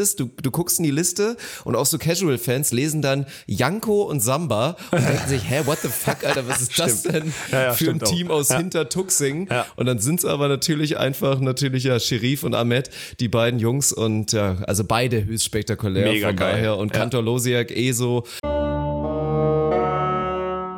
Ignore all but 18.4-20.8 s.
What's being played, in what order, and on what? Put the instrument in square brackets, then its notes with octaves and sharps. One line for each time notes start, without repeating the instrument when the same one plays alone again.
[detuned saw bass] D2 [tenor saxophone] D4
[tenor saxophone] D#3
F#3